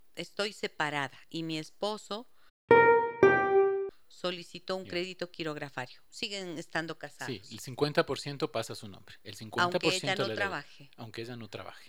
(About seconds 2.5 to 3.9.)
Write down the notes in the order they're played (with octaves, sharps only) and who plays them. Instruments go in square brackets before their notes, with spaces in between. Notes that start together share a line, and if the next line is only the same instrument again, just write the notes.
[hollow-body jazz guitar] A#4
G4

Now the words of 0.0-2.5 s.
estoy separada y mi esposo